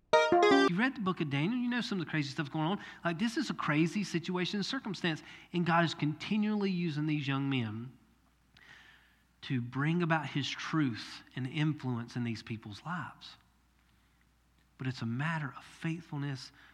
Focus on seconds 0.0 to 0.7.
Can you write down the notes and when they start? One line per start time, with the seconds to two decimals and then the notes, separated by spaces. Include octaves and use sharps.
0.13 A#4 D#5
0.32 F4
0.42 G#4
0.51 C#4 G4